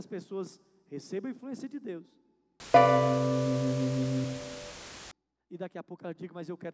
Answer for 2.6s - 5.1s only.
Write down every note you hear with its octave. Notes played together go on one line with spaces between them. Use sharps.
C3 A4 B4 D5 F5